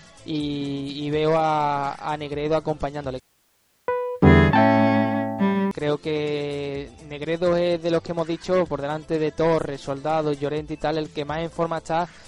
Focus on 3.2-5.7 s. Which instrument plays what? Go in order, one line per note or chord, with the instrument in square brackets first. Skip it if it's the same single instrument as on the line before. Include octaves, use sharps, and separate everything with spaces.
[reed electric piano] B4
[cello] E2 G#4 [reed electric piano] D3 G3 B3
[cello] A2 C#4 [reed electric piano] E5 G5 A5
[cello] G3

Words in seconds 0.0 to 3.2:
y, veo a, Negredo acompañándole.